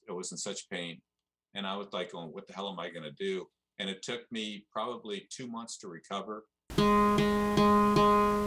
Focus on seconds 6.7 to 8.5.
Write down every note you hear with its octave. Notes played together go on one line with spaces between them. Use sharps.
G#3
G#3
G#3
G#3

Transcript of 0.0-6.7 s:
It was in such pain. And I was like, going, what the hell am I going to do? And it took me probably two months to recover.